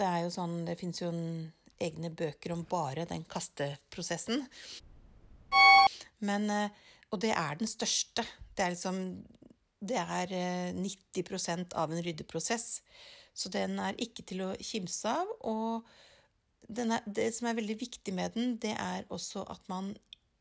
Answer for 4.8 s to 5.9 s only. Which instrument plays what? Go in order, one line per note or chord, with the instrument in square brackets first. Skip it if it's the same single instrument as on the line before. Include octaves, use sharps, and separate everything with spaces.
[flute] G5 [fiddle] C#6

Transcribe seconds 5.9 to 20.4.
Men, eh, og det er den største. Det er liksom Det er 90 eh, av en ryddeprosess. Så den er ikke til å kimse av. Og er, det som er veldig viktig med den, det er også at man